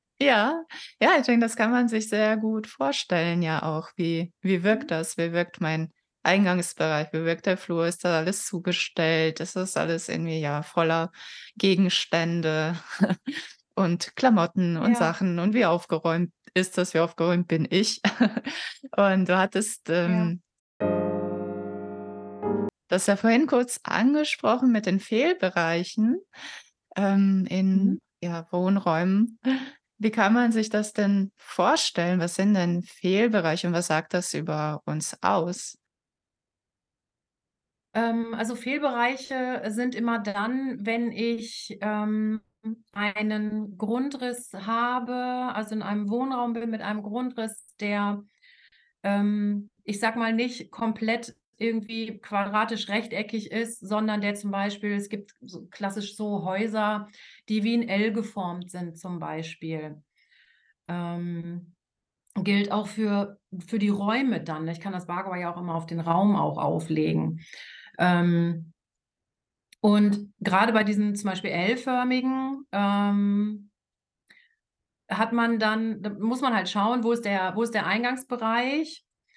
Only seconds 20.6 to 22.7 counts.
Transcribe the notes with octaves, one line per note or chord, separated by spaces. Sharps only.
G2 F3 G#3 D#5
G#2 G3 A#3 G#4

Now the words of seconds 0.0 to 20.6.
Ja, ja, ich denke, das kann man sich sehr gut vorstellen, ja auch. Wie, wie wirkt mhm. das? Wie wirkt mein Eingangsbereich? Wie wirkt der Flur? Ist da alles zugestellt? Ist das alles irgendwie ja voller Gegenstände und Klamotten und ja. Sachen? Und wie aufgeräumt ist das? Wie aufgeräumt bin ich? und du hattest ähm,